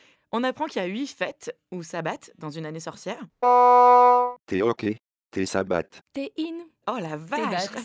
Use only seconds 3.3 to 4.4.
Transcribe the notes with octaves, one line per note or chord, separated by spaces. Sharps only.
B3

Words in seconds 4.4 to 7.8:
T'es ok. T'es sabbat. T'es in. Oh la vache,